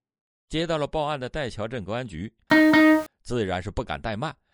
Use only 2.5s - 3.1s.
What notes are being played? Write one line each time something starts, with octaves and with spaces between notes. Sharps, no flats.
D#4
D#4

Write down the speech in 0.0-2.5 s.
接到了报案的戴桥镇公安局，